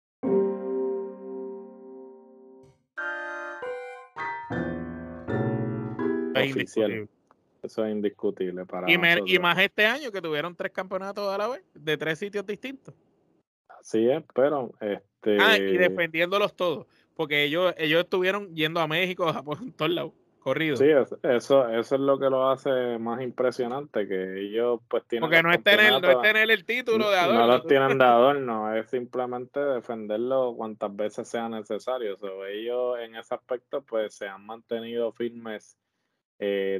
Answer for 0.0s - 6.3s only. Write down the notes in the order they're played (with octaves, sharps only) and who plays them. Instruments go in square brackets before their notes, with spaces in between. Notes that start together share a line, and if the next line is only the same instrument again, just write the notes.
[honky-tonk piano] G3 A#3 C4
[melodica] D4 F4 D#5 [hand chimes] F6 G6
[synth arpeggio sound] B4 [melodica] F#5 G5 C6
[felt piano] A#5 C#6 D#6 G6 A6 B6
A#1 E2 B4 G6 A6
B1 A2 C#3 A#4 A6
B3 E4 G4 G#4 B5 G#6